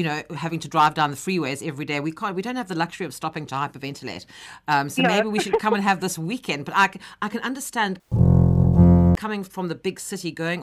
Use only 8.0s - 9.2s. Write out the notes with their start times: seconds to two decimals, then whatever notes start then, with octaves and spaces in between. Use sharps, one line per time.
8.14 F1
8.75 F2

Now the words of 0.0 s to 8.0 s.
know, having to drive down the freeways every day. We can't. We don't have the luxury of stopping to hyperventilate. Um, so No. maybe we should come and have this weekend. But I can understand